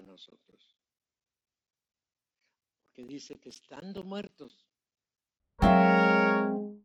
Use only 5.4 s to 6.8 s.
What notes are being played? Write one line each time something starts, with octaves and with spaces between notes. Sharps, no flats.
F#3 G#3 C4 A#4 C#5 E5 F5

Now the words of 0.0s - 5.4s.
nosotros. Porque dice que estando muertos,